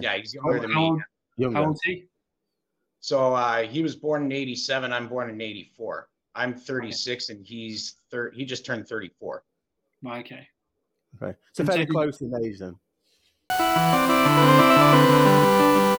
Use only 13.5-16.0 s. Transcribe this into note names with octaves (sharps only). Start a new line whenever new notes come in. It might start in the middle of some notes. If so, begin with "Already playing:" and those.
Already playing: F#5
E4
E3
C4 D5
E4 D5
D3
C4 B4
C5
E4 D5
E5
D3
D5
C4 B4
D3
G3
G3
D4
G3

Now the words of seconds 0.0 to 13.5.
yeah, he's younger than me. old, Younger. how old is he? So uh, he was born in '87. I'm born in '84. I'm 36, and he's thir- He just turned 34. Okay. Okay. So And fairly close in age then.